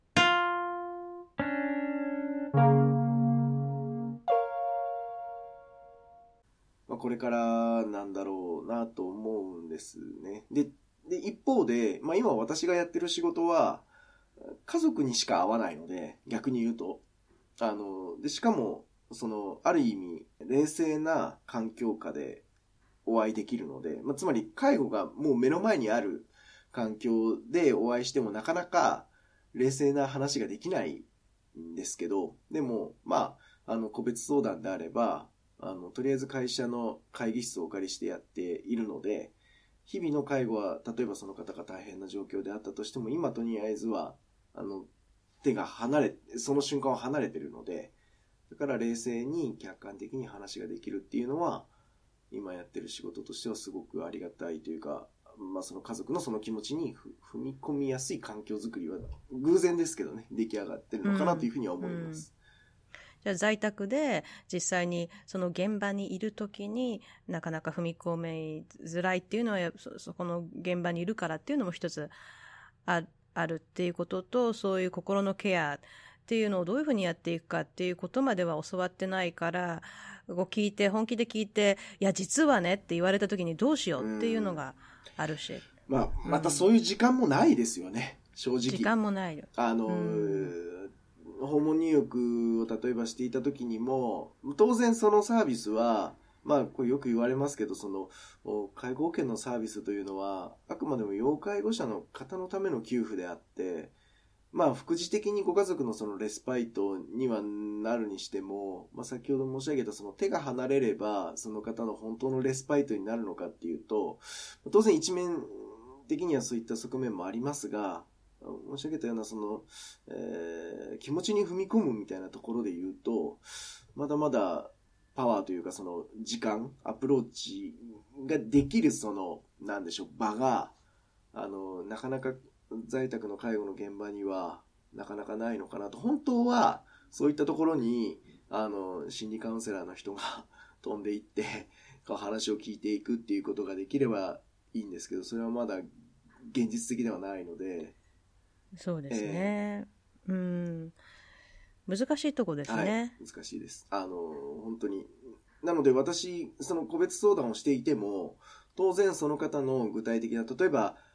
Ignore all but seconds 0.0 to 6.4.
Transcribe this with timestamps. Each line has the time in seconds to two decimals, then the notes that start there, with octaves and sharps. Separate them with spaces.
0.16 F4
1.40 C#4 D4
2.53 C#3 A#3
4.28 A#4 C#5 F5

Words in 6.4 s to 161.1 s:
まあ、これからなんだろうなと思うんですね。で、で、一方で、まあ今私がやってる仕事は、家族にしか会わないので、逆に言うと。あの、で、しかも、その、ある意味、冷静な環境下でお会いできるので、まあ、つまり介護がもう目の前にある環境でお会いしてもなかなか冷静な話ができないんですけど、でも、まあ、あの、個別相談であれば、あの、とりあえず会社の会議室をお借りしてやっているので、日々の介護は、例えばその方が大変な状況であったとしても、今とりあえずは、あの、手が離れ、その瞬間は離れてるので、だから冷静に客観的に話ができるっていうのは、今やってる仕事としてはすごくありがたいというか、まあその家族のその気持ちに踏み込みやすい環境づくりは偶然ですけどね、出来上がってるのかなというふうには思います。じゃあ在宅で実際にその現場にいるときになかなか踏み込めづらいっていうのはやそそこの現場にいるからっていうのも一つああるっていうこととそういう心のケアっていうのをどういうふうにやっていくかっていうことまでは教わってないからこう聞いて本気で聞いていや実はねって言われたときにどうしようっていうのがあるしまあ、またそういう時間もないですよね、正直。時間もないよ。あの、う訪問入浴を例えばしていた時にも、当然そのサービスは、まあ、これよく言われますけど、その、介護保険のサービスというのは、あくまでも要介護者の方のための給付であって、まあ、副次的にご家族のそのレスパイトにはなるにしても、まあ、先ほど申し上げたその手が離れれば、その方の本当のレスパイトになるのかっていうと、当然一面的にはそういった側面もありますが、申し上げたようなその、えー、気持ちに踏み込むみたいなところで言うと、まだまだパワーというかその時間、アプローチができるその、なんでしょう、場が、あの、なかなか在宅の介護の現場にはなかなかないのかなと。本当は、そういったところに、あの、心理カウンセラーの人が飛んでいって、話を聞いていくっていうことができればいいんですけど、それはまだ現実的ではないので。そうですね。えー、うん。難しいとこですね、はい。難しいです。あの、本当に。なので私、その個別相談をしていても、当然その方の具体的な、例えば、